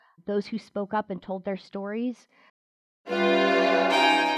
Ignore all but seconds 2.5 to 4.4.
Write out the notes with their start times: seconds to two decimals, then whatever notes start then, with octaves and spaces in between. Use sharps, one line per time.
3.08 G3 C#4 F4 G4 B4 E5
3.48 B4
3.90 D#4 G5 G#5